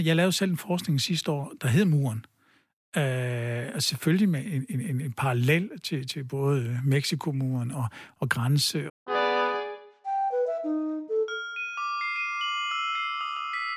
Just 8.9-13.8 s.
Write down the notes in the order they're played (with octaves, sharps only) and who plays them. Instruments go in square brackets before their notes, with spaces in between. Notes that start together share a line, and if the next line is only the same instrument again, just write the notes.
[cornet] B3 [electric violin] G#4 D5
[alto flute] G5
B4
E5
D#4
A4
[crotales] F6
D#7
D6
C7
D#7
F#7
E6
C7
D#6
D#6
B6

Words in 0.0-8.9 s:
Jeg lavede selv en forskning sidste år, der hed Muren. Øh, og selvfølgelig med en, en, en parallel til, til både Mexico-muren og, og grænse,